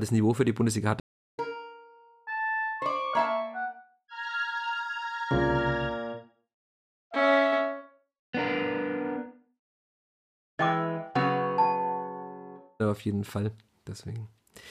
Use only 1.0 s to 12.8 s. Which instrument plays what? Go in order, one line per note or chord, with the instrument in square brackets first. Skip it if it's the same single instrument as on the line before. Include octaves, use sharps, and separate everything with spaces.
[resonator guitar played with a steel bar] A#4
[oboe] A5
[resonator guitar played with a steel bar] C5 D5 [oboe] C#6
[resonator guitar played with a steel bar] A#3 E5 A5
[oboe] F#5
[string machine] A#5 F6 G#6
[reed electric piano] C2 C#3 [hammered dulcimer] A#2
[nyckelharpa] C#4 [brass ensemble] E5
[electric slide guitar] B3 D4 A#4
[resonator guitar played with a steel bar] E3 G#3 [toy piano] D#5 G5 D6
[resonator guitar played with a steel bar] C#3 F#3 B3 [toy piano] F#5
[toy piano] A5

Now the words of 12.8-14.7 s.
er auf jeden Fall. Deswegen